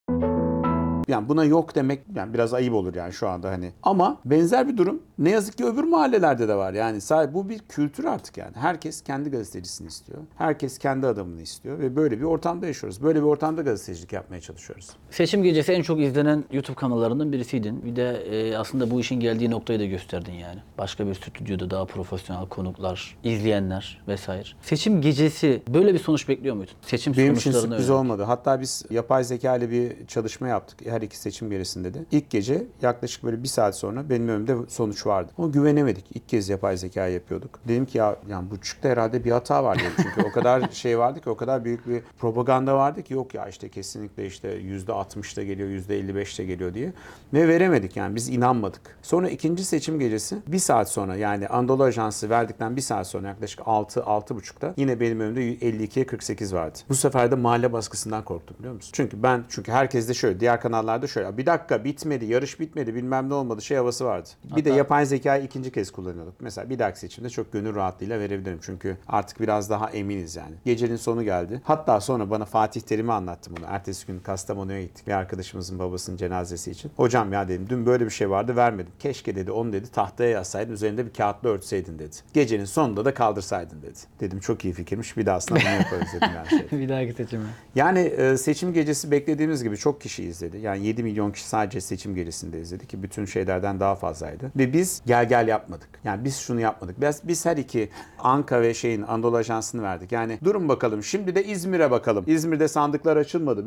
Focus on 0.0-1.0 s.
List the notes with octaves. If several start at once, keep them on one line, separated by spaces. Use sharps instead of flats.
E2 B4
A4 C#5
E3 A3 B4
E2 B5 E6